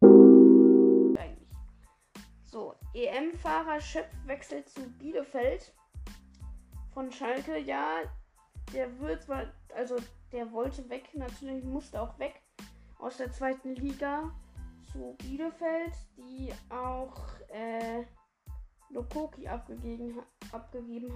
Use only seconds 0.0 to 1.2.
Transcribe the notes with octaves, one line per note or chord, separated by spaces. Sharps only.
G#3 C4 E4 F#4 G4 A#4